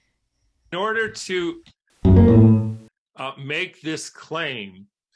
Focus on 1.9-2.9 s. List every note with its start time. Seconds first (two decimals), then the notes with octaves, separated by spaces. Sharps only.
2.05 F#2
2.16 A#3
2.28 A2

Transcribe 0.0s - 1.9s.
In order to